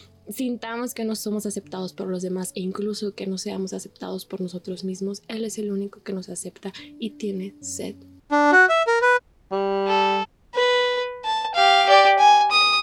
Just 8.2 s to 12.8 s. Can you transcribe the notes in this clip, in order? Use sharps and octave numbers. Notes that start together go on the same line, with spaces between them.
D4
F#4
E5
A#4
B4
G3
A4
B4
A5
G4 F5
G4 D5
G#5
D#6